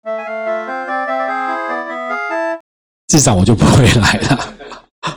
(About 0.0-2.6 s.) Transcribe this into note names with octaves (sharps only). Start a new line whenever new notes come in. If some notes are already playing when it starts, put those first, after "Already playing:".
A3 E5
G#5
A3 F5
F4 E5
C4 C5
C4 D5
C4 E5
D5
G#4 C5
E4
B3 D5
B3 E5
G#4 F5
E4 A5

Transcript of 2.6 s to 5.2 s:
至少我就不会来了。